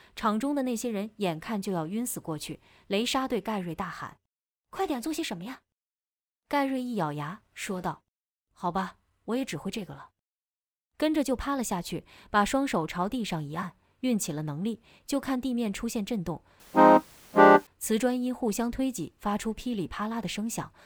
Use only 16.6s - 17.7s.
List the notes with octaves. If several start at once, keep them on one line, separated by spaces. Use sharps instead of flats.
F3 G#3 C4 D#4
F3 G#3 D4 G4